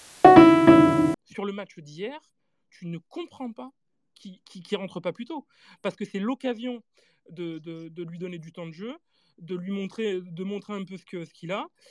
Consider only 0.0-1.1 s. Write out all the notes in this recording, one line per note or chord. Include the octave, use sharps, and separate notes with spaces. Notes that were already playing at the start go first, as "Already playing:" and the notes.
F#4
E4
E4